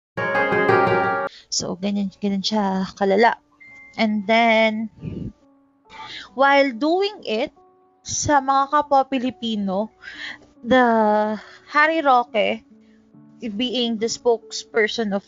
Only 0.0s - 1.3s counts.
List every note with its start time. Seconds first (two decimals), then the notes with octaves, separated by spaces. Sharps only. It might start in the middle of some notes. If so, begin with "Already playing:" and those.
0.17 G#3 A#4 C#5
0.34 C#4 G#4 C5
0.52 G#3 G#4 C5
0.68 C#4 G4 A#4
0.86 C#4 G4 A#4
1.03 C#4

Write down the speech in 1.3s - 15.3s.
So ganyan ganyan siya kalala. And then while doing it sa mga kapwa Pilipino, the Harry Roque being the spokesperson of